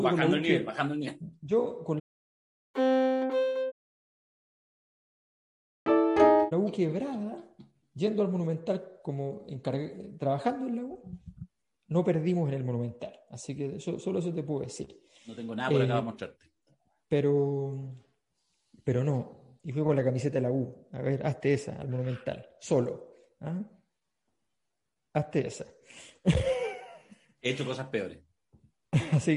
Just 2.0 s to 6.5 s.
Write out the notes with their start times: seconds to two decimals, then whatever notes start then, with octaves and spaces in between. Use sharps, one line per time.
2.75 C4
3.31 C5
5.86 E4 A4 D5
6.16 D#4 G#4